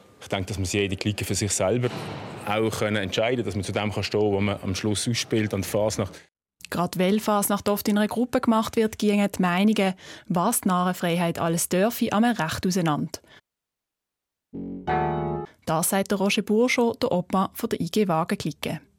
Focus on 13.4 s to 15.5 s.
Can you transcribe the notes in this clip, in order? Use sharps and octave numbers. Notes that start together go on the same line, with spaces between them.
F#1
D#2 F3 G3 A3 G#4 A4 F#5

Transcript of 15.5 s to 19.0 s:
Das sagt der Roger Burscho, der Opa von der IG Wagenklicke.